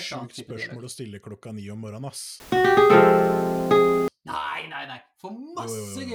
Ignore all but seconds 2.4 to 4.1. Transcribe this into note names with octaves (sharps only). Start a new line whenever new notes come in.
F#4
G4
G#4
C3 F3 G#3 C4 A4
G#4